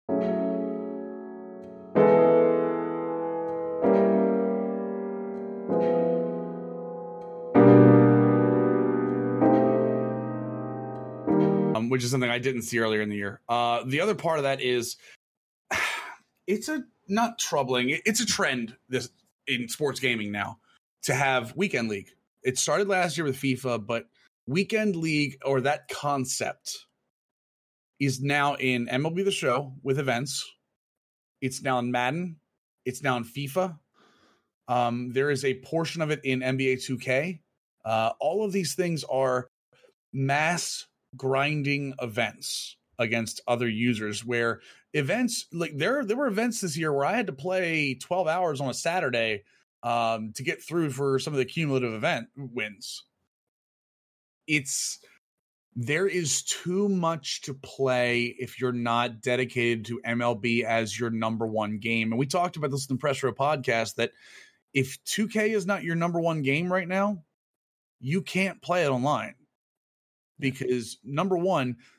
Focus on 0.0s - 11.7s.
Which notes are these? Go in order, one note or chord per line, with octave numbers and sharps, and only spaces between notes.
F#3 A3 C#4 E4 G#4
E3 G#3 B3 E4 A4
G3 A#3 C#4 E4
F3 G#3 B3 E4
B2 G3 A#3 D4
A3 C4 D#4 G4
D#3 G3 A#3